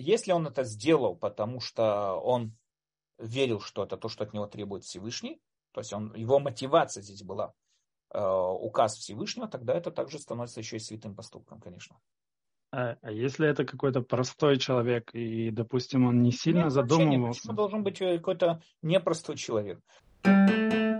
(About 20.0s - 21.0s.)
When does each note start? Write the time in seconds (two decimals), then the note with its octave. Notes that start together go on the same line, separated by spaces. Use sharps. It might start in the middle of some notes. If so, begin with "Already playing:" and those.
20.25 G3
20.47 A3
20.71 A3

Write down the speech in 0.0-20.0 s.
Если он это сделал, потому что он верил, что это то, что от него требует Всевышний, то есть он, его мотивация здесь была указ Всевышнего, тогда это также становится еще и святым поступком, конечно. А, а если это какой-то простой человек, и, допустим, он не сильно Нет, задумывался? Почему должен быть э, какой-то непростой человек?